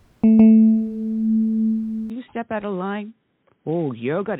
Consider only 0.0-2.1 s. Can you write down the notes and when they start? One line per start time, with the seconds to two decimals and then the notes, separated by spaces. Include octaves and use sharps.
0.24 A3
0.39 A3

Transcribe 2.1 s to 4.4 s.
you step out of line, oh, you're going